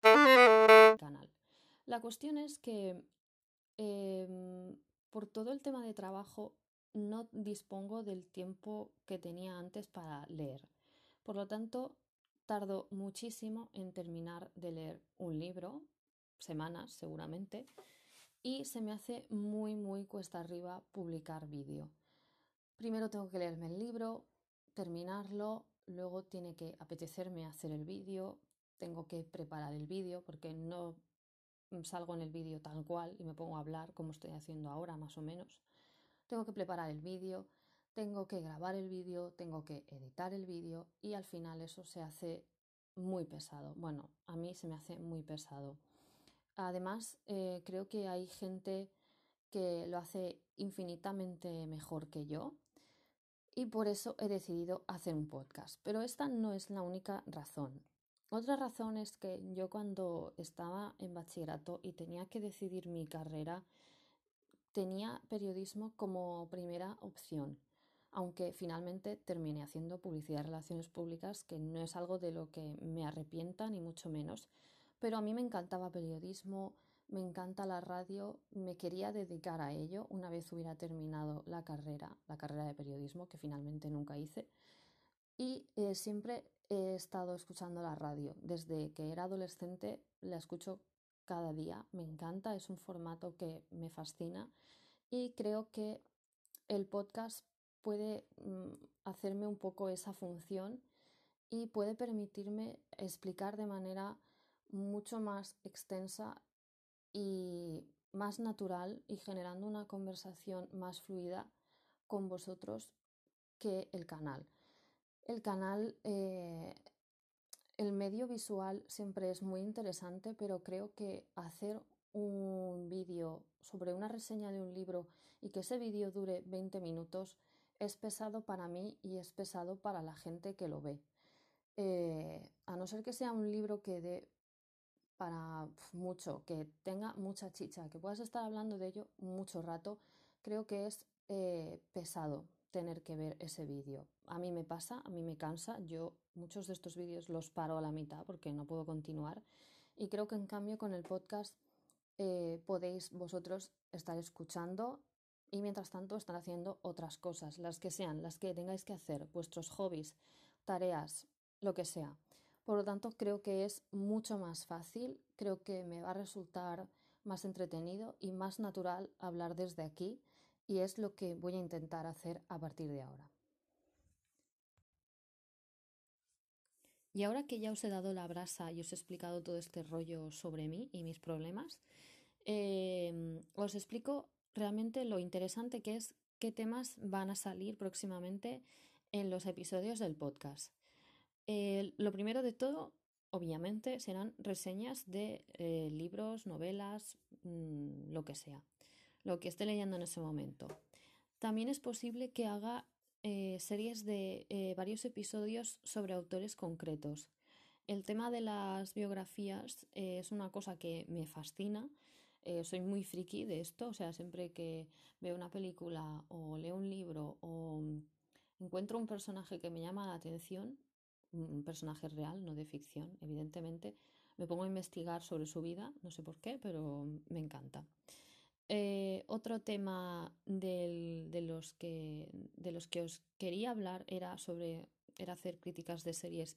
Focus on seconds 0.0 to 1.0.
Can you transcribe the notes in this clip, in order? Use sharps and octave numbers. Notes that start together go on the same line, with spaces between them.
A3
D4
C4
B3
A3
A3